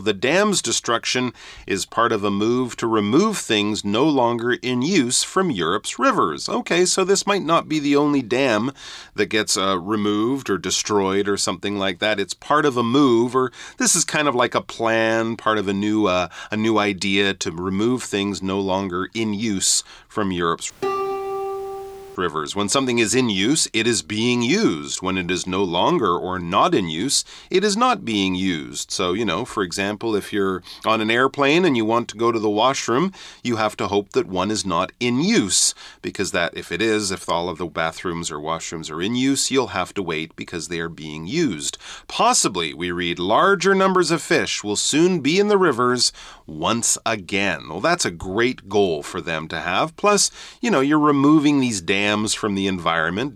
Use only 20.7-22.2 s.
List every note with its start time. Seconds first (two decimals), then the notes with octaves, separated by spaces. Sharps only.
20.82 G4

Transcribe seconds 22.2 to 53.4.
rivers. When something is in use, it is being used. When it is no longer or not in use, it is not being used. So, you know, for example, if you're on an airplane and you want to go to the washroom, you have to hope that one is not in use, because that, if it is, if all of the bathrooms or washrooms are in use, you'll have to wait because they are being used. Possibly, we read, larger numbers of fish will soon be in the rivers once again. Well, that's a great goal for them to have. Plus, you know, you're removing these dams from the environment.